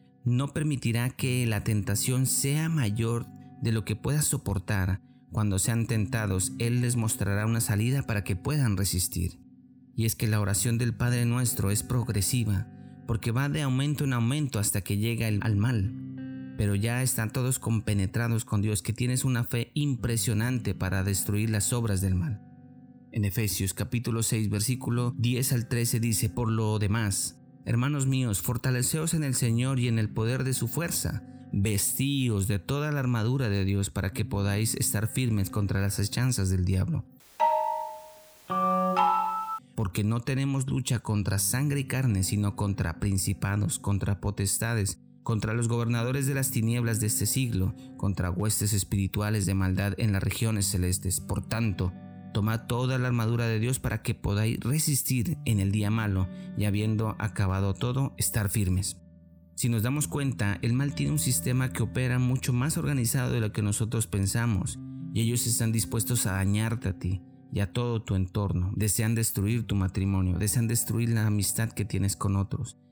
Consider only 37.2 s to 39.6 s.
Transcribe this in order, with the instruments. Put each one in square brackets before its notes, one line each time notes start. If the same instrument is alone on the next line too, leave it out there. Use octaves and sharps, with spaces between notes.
[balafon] D#5 A5 A#5
[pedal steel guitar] F#3 D6
[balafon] G#5 A5 B5 [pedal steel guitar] E6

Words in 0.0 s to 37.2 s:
No permitirá que la tentación sea mayor de lo que puedas soportar, cuando sean tentados, Él les mostrará una salida para que puedan resistir. Y es que la oración del Padre nuestro es progresiva, porque va de aumento en aumento hasta que llega al mal. Pero ya están todos compenetrados con Dios, que tienes una fe impresionante para destruir las obras del mal. En Efesios capítulo 6 versículo 10 al 13 dice, por lo demás, hermanos míos, fortaleceos en el Señor y en el poder de su fuerza, vestíos de toda la armadura de Dios para que podáis estar firmes contra las hechanzas del diablo